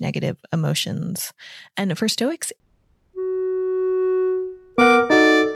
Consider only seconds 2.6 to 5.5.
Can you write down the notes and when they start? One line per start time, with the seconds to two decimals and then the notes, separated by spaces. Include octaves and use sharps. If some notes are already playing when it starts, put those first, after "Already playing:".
3.16 F#4
4.78 B3 A#4 F#5 D6
5.10 D#4 F#4 A4 D5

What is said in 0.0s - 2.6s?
negative emotions. And for Stoics,